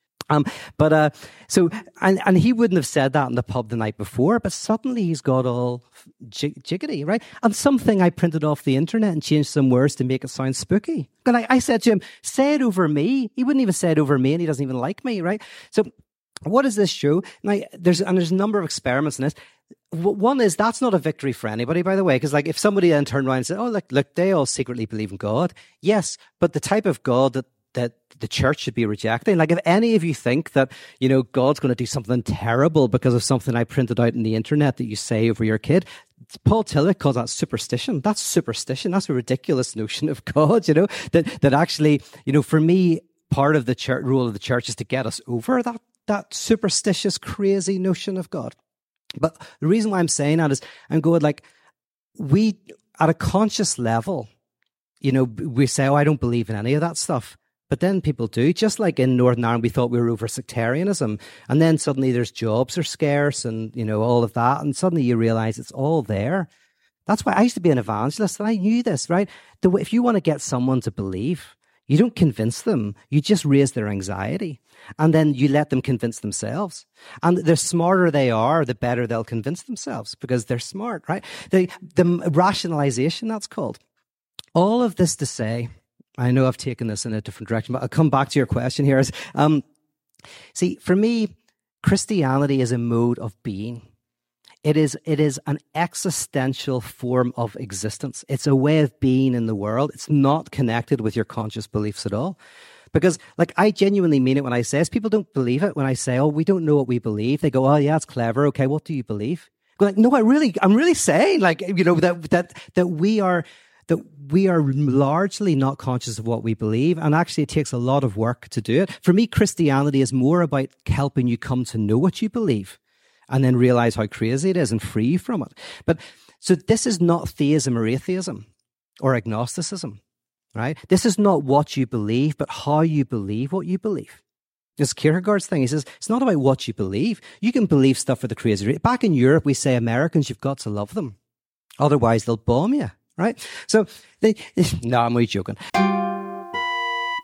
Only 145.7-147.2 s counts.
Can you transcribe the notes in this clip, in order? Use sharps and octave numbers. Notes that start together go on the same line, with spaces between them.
G3 F4 F#4 F5 G5 D6
A#4 B5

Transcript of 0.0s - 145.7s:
Um, but, uh, so, and, and he wouldn't have said that in the pub the night before, but suddenly he's got all jig- jiggity, right? And something I printed off the internet and changed some words to make it sound spooky. And I, I said to him, say it over me. He wouldn't even say it over me and he doesn't even like me, right? So what does this show? Now, there's, and there's a number of experiments in this. One is that's not a victory for anybody, by the way, because like if somebody then turned around and said, "Oh, look, look, they all secretly believe in God," yes, but the type of God that that the church should be rejecting. Like, if any of you think that, you know, God's going to do something terrible because of something I printed out in the internet that you say over your kid, Paul Tillich calls that superstition. That's superstition. That's a ridiculous notion of God, you know, that, that actually, you know, for me, part of the church, rule of the church is to get us over that, that superstitious, crazy notion of God. But the reason why I'm saying that is I'm going like, we, at a conscious level, you know, we say, oh, I don't believe in any of that stuff. But then people do, just like in Northern Ireland, we thought we were over sectarianism. And then suddenly there's jobs are scarce and, you know, all of that. And suddenly you realize it's all there. That's why I used to be an evangelist and I knew this, right? The, if you want to get someone to believe, you don't convince them. You just raise their anxiety and then you let them convince themselves. And the smarter they are, the better they'll convince themselves because they're smart, right? The, the rationalization that's called. All of this to say, I know I've taken this in a different direction, but I'll come back to your question here. Is, um, see, for me, Christianity is a mode of being. It is, it is an existential form of existence. It's a way of being in the world. It's not connected with your conscious beliefs at all. Because, like, I genuinely mean it when I say this. People don't believe it when I say, oh, we don't know what we believe. They go, oh, yeah, it's clever. Okay, what do you believe? Like, no, I really, I'm really saying, like, you know, that, that, that we are, that we are largely not conscious of what we believe. And actually, it takes a lot of work to do it. For me, Christianity is more about helping you come to know what you believe and then realize how crazy it is and free from it. But so this is not theism or atheism or agnosticism right? This is not what you believe, but how you believe what you believe. It's Kierkegaard's thing. He says, it's not about what you believe. You can believe stuff for the crazy. Back in Europe, we say Americans, you've got to love them. Otherwise, they'll bomb you right? So they, no, I'm only joking.